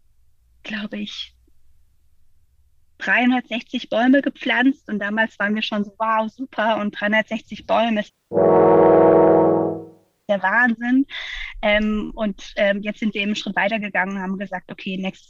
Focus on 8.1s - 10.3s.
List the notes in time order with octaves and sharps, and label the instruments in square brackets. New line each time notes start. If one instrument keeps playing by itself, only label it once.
[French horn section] E2 G#2 E3 F#3 A#4